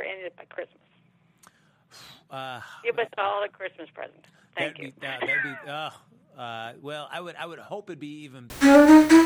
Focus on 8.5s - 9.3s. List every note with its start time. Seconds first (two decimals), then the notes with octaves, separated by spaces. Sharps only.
8.62 C#4
8.75 D4
8.87 D#4
9.10 E4